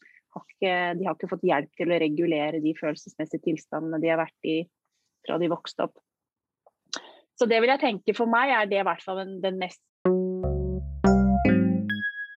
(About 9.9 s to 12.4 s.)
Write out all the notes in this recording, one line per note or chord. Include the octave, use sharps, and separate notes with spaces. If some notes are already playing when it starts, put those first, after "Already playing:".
F#3
C#2
C2 G3 F5
G#2 F#3 C4
G#6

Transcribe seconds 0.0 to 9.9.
Har ikke, de har ikke fått hjelp til å regulere de følelsesmessige tilstandene de har vært i fra de vokste opp. Så det vil jeg tenke for meg er det i hvert fall den, den mest